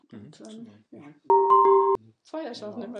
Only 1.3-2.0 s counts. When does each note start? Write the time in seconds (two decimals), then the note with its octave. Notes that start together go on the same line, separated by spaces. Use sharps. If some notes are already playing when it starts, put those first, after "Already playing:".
Already playing: G4 A#5
1.50 C6
1.65 G4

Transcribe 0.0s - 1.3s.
Mhm. Und, ähm, ja.